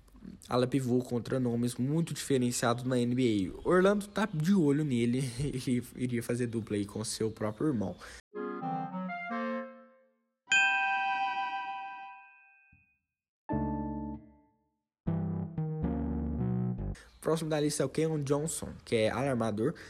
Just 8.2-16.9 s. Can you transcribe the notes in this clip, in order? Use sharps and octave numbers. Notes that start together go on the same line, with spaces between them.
G3 B3 C#4 F4 G#4
D3 E3 F3 G3 C4
F#3
F5
A#3 A4 C5
G5 B5 G6 D#7 E7
C#2 A3 D4 D#4 A5
G2 E3
D#3
D2 F3 A#3 C#4
B2 F#3
G1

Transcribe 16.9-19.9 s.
Próximo da lista é o Keon Johnson, que é alarmador,